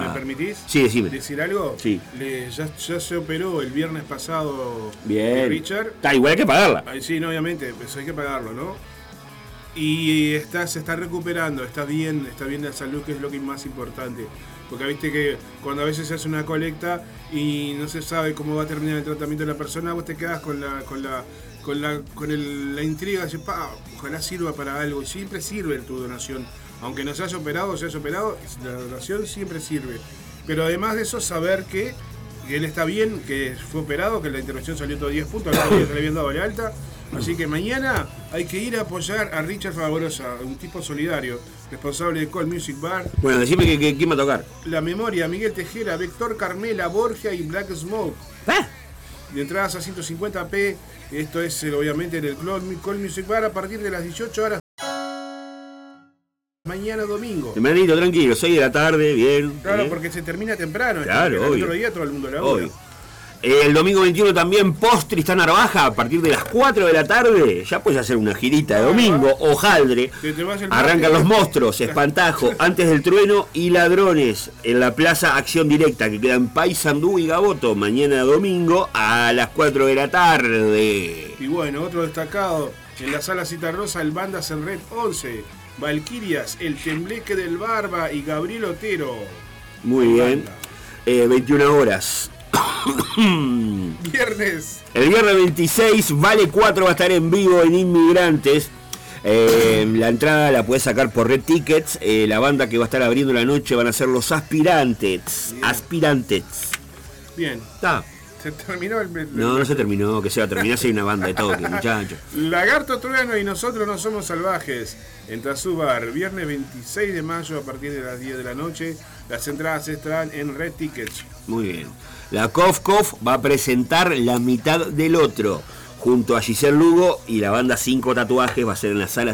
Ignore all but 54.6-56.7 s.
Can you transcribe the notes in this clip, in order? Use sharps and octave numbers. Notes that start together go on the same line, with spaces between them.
C#4 E5 F#5 G#5 B5